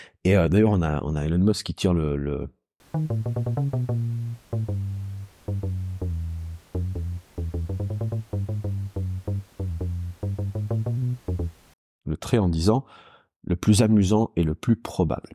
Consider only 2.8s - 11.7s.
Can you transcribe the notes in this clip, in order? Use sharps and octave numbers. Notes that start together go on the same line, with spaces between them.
D#3
A2
A#2
A#2
A#2
C#3
B2
A#2
A2
G2
G2
F#2
F2
E2
F2
F#2
E2
F2
E2
E2
F#2
G2
G#2
A2
A2
G2
G#2
G2
F#2
G2
F#2
E2
F2
G2
G2
G#2
A2
A#2
C3
B2
F2
E2